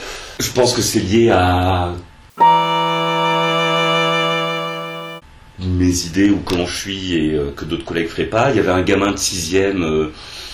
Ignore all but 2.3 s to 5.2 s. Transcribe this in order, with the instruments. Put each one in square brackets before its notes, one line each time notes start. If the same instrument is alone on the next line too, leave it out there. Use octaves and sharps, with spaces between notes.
[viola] E3 D5 [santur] A#5